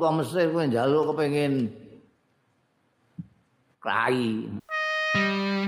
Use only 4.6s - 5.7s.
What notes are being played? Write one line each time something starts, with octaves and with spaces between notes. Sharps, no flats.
D#5
G3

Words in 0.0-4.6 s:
ke Mesir kowe njaluk kepengin klai.